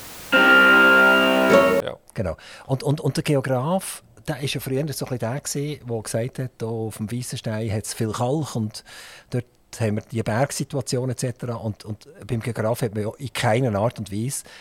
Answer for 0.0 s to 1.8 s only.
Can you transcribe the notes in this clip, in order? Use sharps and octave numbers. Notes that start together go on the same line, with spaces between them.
G3 C4 F6
A4 A#4 C#5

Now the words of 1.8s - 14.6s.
Ja. Genau. Und, und, und der Geograf der war ja früher so ein der, der gesagt hat, hier auf dem Weissenstein hat es viel Kalk und dort haben wir die Bergsituation etc. Und, und beim Geograf hat man in keiner Art und Weise